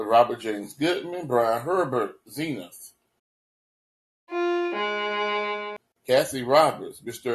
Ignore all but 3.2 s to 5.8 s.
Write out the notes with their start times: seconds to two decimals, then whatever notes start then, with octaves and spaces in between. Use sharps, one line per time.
4.30 F4
4.75 G#3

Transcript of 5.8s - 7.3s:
Kathy Roberts, Mr.